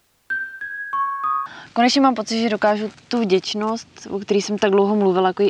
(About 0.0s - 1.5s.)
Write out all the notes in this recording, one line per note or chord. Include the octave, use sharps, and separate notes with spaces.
G6
G#6
C#6
D#6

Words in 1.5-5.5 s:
konečně mám pocit, že dokážu tu vděčnost, o které jsem tak dlouho mluvila, jako ji